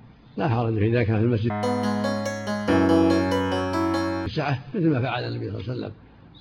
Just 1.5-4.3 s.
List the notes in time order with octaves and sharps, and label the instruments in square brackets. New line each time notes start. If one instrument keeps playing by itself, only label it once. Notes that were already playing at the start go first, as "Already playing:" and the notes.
Already playing: [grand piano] G#2
[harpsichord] B3
G#3
C#4
C#5
G#3
[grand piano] F#2 [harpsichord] E3
[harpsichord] E3
C#4
B4
F#3
E4
C#4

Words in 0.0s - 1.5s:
لا حرج في ذلك كان في المسجد